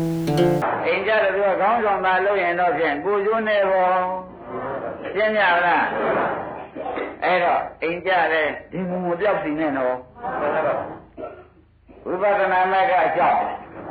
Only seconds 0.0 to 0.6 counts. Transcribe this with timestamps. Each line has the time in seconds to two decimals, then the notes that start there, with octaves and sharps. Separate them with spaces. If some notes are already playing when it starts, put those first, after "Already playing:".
Already playing: E3
0.27 D3
0.37 F3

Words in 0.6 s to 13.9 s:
အိမ်ကြတဲ့သူကကောင်းဆောင်သာလို့ရင်တော့ဖြင့်ကိုကျိုးနဲ့ဖို့ရှင်းကြလားအဲ့တော့အိမ်ကြတဲ့ဒီမူမပြောက်စီနဲ့တော့ဝိပဿနာမဲ့ကအကြောင်း